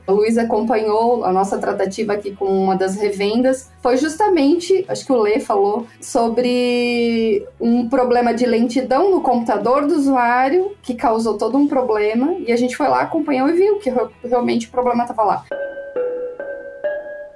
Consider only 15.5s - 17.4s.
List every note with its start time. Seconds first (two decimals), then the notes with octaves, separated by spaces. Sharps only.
15.51 C#5
15.96 B4
16.40 C#5
16.84 D5